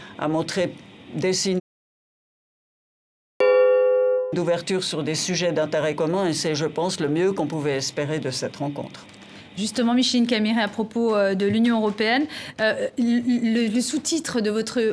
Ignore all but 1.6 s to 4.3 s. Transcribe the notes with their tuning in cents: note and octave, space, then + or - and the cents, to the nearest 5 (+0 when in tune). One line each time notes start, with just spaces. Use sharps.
G#4 -15 B4 +45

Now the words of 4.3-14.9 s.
d'ouverture sur des sujets d'intérêt commun et c'est, je pense, le mieux qu'on pouvait espérer de cette rencontre. Justement, Micheline Caméré, à propos euh, de l'Union européenne, euh, le, sous-titre de votre